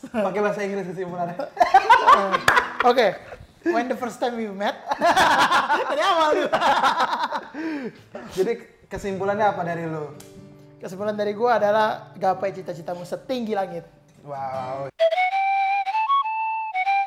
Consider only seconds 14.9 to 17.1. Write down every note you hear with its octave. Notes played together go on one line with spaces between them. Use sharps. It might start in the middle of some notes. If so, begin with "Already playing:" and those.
E5
E5
F#5
G5
G5
A5
C#6
A5
F#5
G5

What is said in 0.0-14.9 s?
Pakai bahasa Inggris kesimpulannya. Oke. When the first time we met. Dari awal lu. Jadi kesimpulannya apa dari lu? Kesimpulan dari gua adalah gapai cita-citamu setinggi langit. Wow,